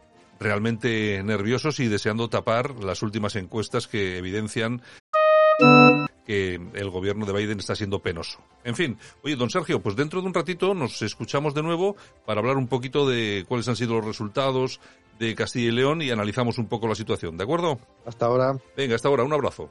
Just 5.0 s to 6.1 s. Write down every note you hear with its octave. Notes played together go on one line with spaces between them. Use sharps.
D#5
D3 B3 E6